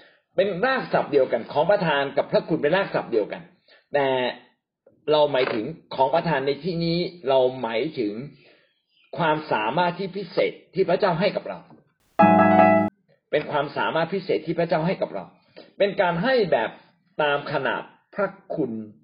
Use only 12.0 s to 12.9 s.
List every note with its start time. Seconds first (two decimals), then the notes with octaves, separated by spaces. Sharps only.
12.19 G#2 F#3 E5 G#5
12.39 E5 G#5
12.51 F#5
12.58 E5 G#5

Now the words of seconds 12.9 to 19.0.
เป็นความสามารถพิเศษที่พระเจ้าให้กับเราเป็นการให้แบบตามขนาดพระคุณ